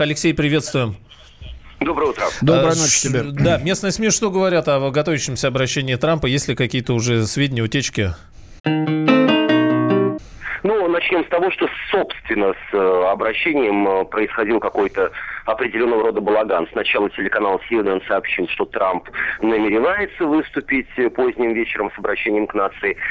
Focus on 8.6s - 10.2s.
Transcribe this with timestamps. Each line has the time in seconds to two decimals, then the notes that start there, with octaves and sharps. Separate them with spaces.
8.66 D#3
8.87 D#3
9.08 A3 C4
9.28 A3 D#4
9.49 B2 D#4
9.70 B2
9.90 G3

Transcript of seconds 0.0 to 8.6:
Алексей, приветствуем. Доброе утро. Доброй ночи тебе. Да, местные СМИ что говорят о готовящемся обращении Трампа? Есть ли какие-то уже сведения, утечки?